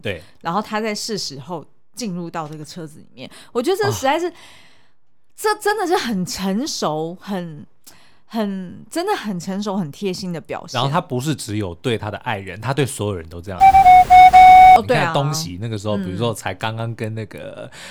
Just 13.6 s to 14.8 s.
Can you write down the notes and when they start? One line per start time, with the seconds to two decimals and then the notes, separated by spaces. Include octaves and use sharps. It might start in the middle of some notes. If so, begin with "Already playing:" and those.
13.61 G5
13.73 G5
13.84 F#5
14.10 F#5
14.33 F#5